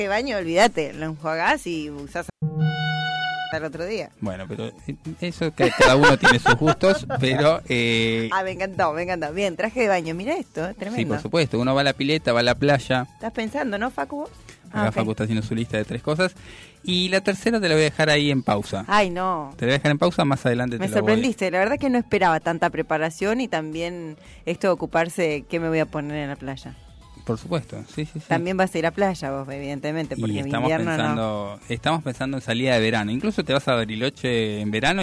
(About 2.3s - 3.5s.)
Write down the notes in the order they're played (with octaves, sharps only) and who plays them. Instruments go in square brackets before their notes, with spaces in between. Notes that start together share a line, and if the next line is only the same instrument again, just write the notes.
[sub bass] D#3
[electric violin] F#5